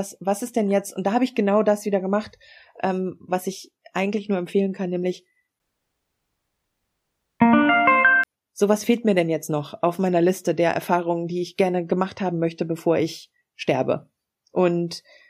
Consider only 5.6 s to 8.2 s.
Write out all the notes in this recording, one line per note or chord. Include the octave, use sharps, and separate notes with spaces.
A#3
D4
F5
C5
G6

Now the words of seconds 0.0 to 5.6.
Was, was ist denn jetzt? Und da habe ich genau das wieder gemacht, ähm, was ich eigentlich nur empfehlen kann, nämlich